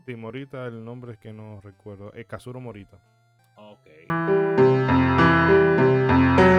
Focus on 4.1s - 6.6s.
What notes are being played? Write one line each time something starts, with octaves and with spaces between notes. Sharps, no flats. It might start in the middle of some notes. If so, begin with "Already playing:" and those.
Already playing: E3
G3
C3
F2
E3
G3
C3
F2
F#3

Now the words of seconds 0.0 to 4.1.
Timorita el nombre es que no recuerdo eh, Kazuro Morita Ok.